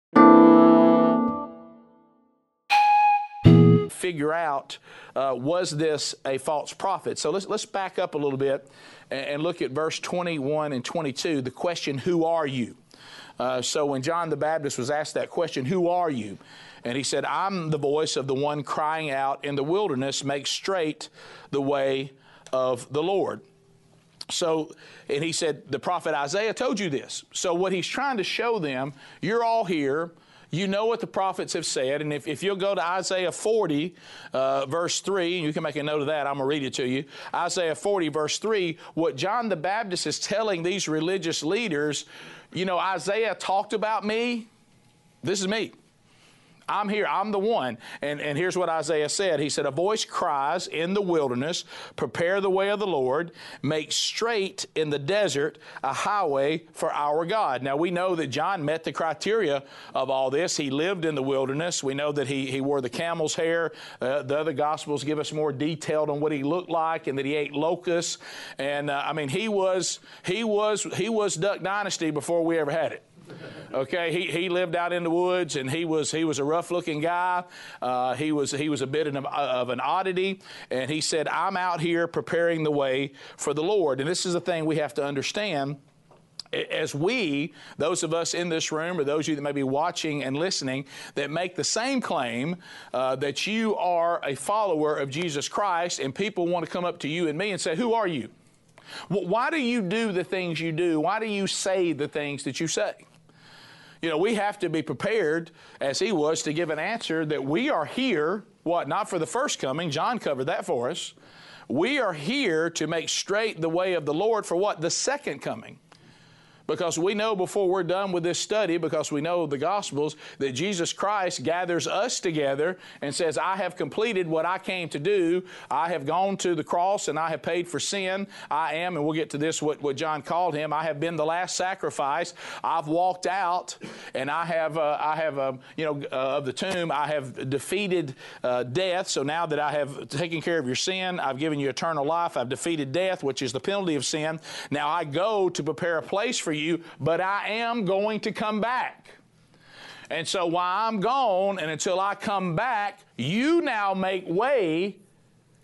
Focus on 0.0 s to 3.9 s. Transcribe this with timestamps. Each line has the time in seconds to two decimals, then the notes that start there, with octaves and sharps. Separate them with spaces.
0.16 E3 A#3 C4 D4 E4 A4
2.71 G#5
3.45 A#2 E3 B3 G#4